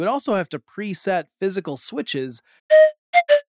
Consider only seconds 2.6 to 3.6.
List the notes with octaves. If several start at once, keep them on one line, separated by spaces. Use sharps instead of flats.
D#5
F5
D5